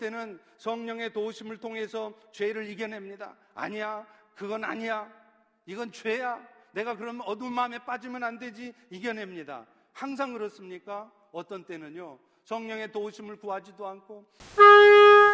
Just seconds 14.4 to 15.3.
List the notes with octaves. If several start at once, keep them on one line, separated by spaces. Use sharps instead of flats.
G#4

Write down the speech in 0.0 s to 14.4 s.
때는 성령의 도우심을 통해서 죄를 이겨냅니다. 아니야, 그건 아니야. 이건 죄야. 내가 그러면 어두운 마음에 빠지면 안 되지. 이겨냅니다. 항상 그렇습니까? 어떤 때는요. 성령의 도우심을 구하지도 않고